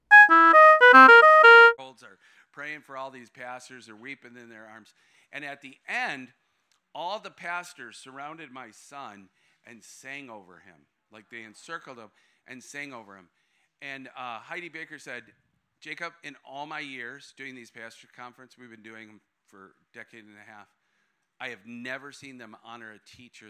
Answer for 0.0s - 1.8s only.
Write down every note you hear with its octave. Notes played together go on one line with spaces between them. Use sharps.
G#5
E4
D#5
B4
C4
A#4
D#5
A#4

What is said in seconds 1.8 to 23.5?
olds are praying for all these pastors. They're weeping in their arms. And at the end, all the pastors surrounded my son and sang over him. Like they encircled him and sang over him. And uh, Heidi Baker said, Jacob, in all my years doing these pastor conference, we've been doing them for a decade and a half. I have never seen them honor a teacher